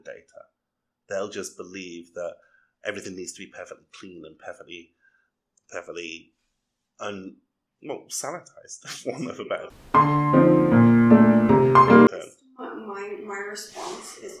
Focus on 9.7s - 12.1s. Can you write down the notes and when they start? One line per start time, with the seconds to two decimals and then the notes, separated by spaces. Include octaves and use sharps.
9.94 D3 C6
10.33 F3 C4 D#4
10.71 A#2
11.10 A3 D4
11.49 C3 A#5
11.75 C6
11.88 G3 A#3 D#4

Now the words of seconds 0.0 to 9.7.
data. They'll just believe that everything needs to be perfectly clean and perfectly, perfectly un, well, sanitized, for want of a better